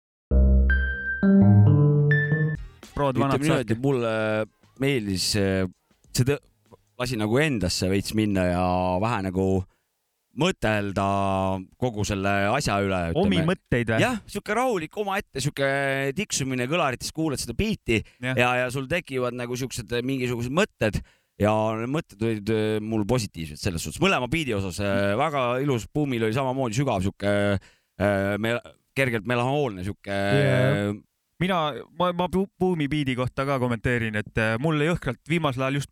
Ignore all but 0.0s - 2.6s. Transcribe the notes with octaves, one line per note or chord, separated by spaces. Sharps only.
C2
G6
G3
G#2
D3
A6
D#3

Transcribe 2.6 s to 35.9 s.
Prod vanad et. mulle meeldis äh, see lasi nagu endasse veits minna ja vähe nagu mõtelda kogu selle asja üle. omi mõtteid või? jah, sihuke rahulik omaette sihuke tiksumine kõlarites, kuulad seda biiti ja, ja, ja sul tekivad nagu siuksed mingisugused mõtted ja need mõtted olid äh, mul positiivsed selles suhtes, mõlema biidi osas äh, väga ilus, Buumil oli samamoodi sügav sihuke me, kergelt melanhoolne sihuke Yeah. mina, ma, ma Bu- Buumi biidi kohta ka kommenteerin, et äh, mulle jõhkralt viimasel ajal just